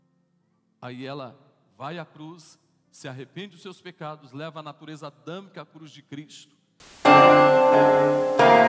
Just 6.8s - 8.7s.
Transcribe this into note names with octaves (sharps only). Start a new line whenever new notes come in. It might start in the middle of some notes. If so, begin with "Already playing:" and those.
F#2 D3 F3 G#3 C4 D4
F#2 D3 G#3
E2 B2 F#3 A3 A#3 C4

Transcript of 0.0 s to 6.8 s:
aí ela vai à cruz se arrepende dos seus pecados, leva a natureza adâmica à cruz de Cristo,